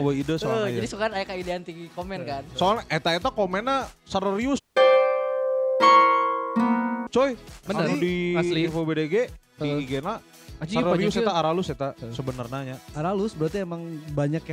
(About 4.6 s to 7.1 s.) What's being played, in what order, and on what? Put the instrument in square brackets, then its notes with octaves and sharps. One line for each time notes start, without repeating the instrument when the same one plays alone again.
[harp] C5 D5 G5
E4 A#4 C6 C#6
A#3 B3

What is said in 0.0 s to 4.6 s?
eueuh ide Eh, soalnya. jadi ya. suka aya kaidean tinggi komen kan. Soalnya eta eta komennya serius